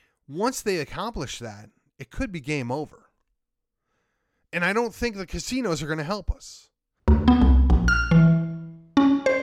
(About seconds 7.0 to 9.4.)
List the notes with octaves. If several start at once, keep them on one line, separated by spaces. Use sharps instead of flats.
D2
B3
C2
A#1
F6
E3
C#4
C5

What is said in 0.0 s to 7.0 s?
Once they accomplish that, it could be game over. And I don't think the casinos are going to help us.